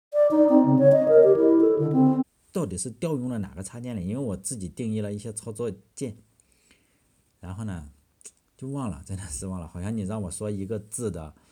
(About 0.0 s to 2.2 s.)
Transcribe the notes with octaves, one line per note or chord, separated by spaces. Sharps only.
D5
D#4
C4
C#3
C#5
D#5
A#4
G4
E4
A4
D3
C4